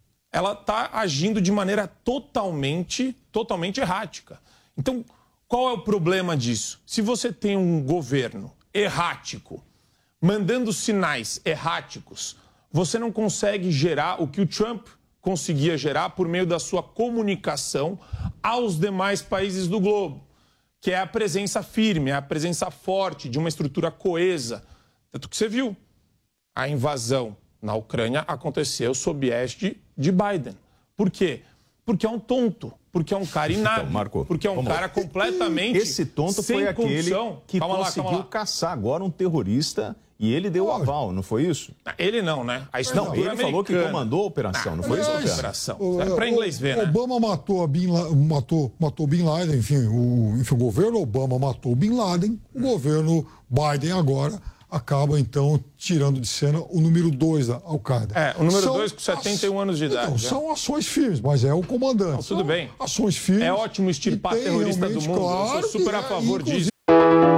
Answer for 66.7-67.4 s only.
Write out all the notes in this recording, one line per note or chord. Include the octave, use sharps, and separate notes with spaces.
E3 G#4 B4
E4 G#4
E4
D4 F4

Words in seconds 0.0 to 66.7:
ela está agindo de maneira totalmente, totalmente errática. Então, qual é o problema disso? Se você tem um governo errático, mandando sinais erráticos, você não consegue gerar o que o Trump conseguia gerar por meio da sua comunicação aos demais países do globo, que é a presença firme, a presença forte de uma estrutura coesa. Tanto que você viu, a invasão na Ucrânia aconteceu sob égide de Biden. Por quê? Porque é um tonto, porque é um cara inábil, então, Marco, porque é um cara completamente Esse tonto foi aquele condição. que calma conseguiu lá, caçar agora um terrorista e ele deu o aval, não foi isso? Ele não, né? A estrutura não, ele americana. falou que comandou a operação, não, não foi isso? Operação. É para inglês ver, né? Obama matou, Bin Laden, matou, matou Bin Laden, enfim o, enfim, o governo Obama matou Bin Laden, o governo Biden agora acaba, então, tirando de cena o número 2 da Al-Qaeda. É, o número 2 com 71 anos de idade. Então, são ações firmes, mas é o comandante. Não, tudo bem. Ações firmes. É ótimo extirpar terrorista do mundo. Claro Eu sou super a é, favor inclusive, disso.